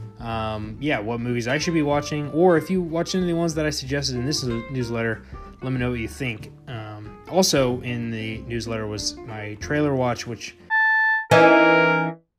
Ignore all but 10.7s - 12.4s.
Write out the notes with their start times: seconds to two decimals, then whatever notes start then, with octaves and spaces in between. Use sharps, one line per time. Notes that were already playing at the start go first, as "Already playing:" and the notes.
10.71 A5
11.31 E3 C#4 D#4 A#4